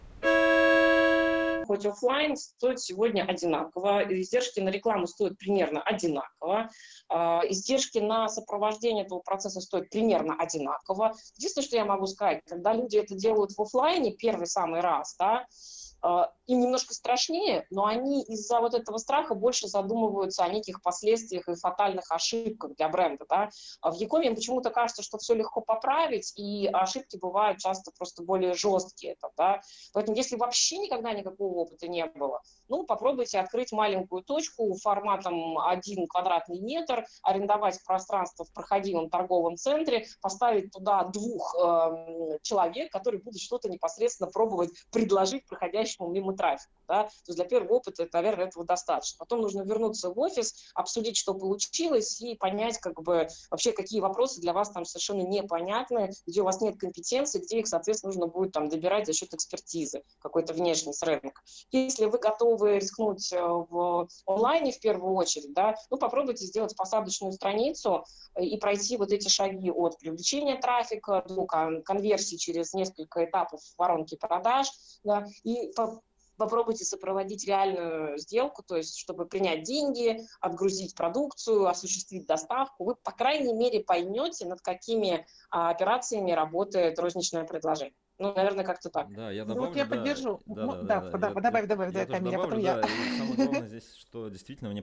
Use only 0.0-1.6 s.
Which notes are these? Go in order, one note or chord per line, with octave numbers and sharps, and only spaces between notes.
E4 C#5